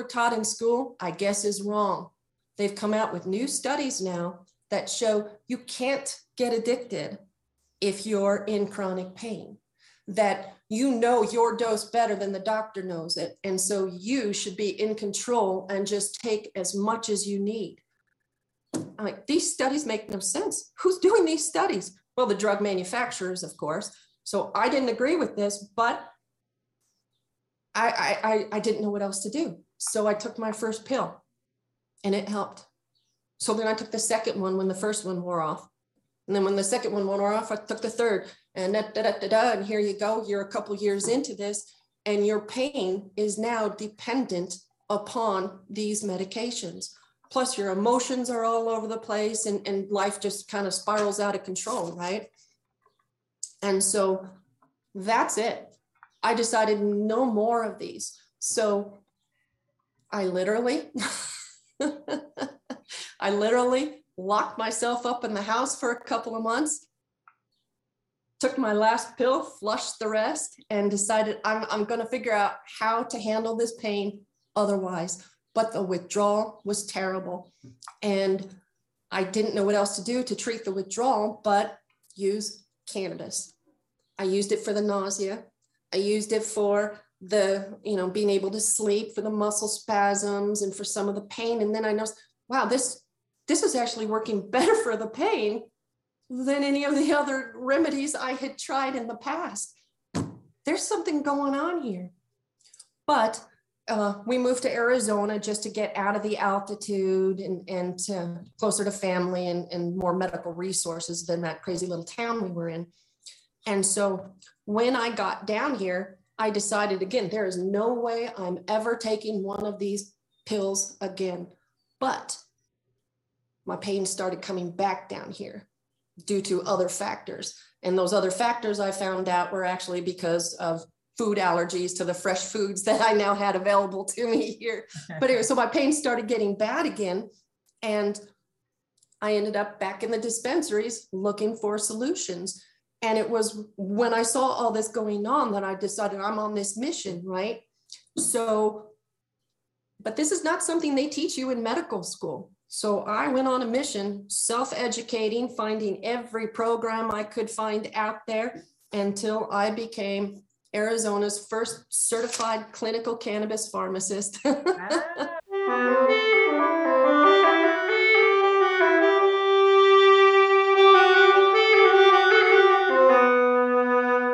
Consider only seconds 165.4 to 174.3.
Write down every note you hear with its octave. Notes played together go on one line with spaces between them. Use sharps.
G4
B3
C4
A4
G4
D4
E4
C4
D4
G4
E4
F#4
A4
G4
G4
F#4
E4
G4
G4
G4
F#4
G4
G4
A4
G4
F#4
G4
F#4
A4
F#4
G4
F#4
C4
B3